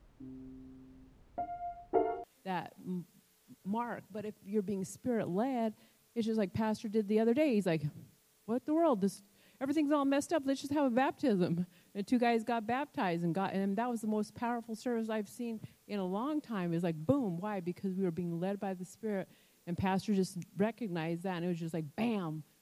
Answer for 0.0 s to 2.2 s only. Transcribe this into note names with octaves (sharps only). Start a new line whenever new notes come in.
C3
F5
F#4 G4 A4 A#4 E5 F5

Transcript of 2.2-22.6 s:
that mark. But if you're being spirit led, it's just like Pastor did the other day. He's like, what the world? This everything's all messed up. Let's just have a baptism. And two guys got baptized and got, and that was the most powerful service I've seen in a long time. It's like boom. Why? Because we were being led by the Spirit, and Pastor just recognized that, and it was just like bam.